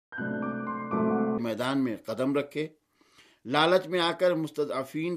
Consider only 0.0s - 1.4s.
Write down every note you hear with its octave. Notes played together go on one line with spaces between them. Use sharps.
G6
C3 F#3 A3 D4 F#6
D6
C6
C3 F#3 A3 D4 D6
F#5